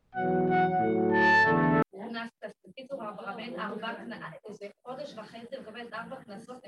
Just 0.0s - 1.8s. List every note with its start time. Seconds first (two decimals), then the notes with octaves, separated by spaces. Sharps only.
0.14 E2 B2 F#3 F#5
0.47 F#5
0.79 A2 F#3 A3
1.11 A5
1.43 E2 D3 A3